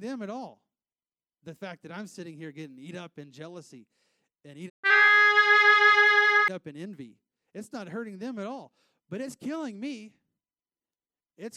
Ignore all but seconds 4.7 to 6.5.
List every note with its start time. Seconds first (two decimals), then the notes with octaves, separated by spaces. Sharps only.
4.85 G4
4.90 G#4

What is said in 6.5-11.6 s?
up in envy. It's not hurting them at all, but it's killing me. It's